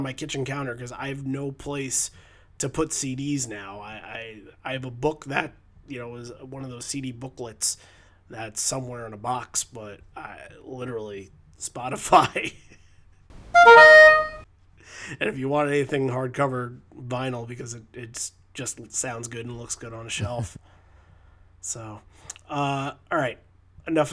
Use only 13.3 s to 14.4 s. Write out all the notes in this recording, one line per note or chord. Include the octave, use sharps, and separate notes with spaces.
F5
A#4
D#5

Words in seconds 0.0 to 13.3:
my kitchen counter because I have no place to put CDs now. I, I I have a book that you know is one of those CD booklets that's somewhere in a box, but I literally Spotify.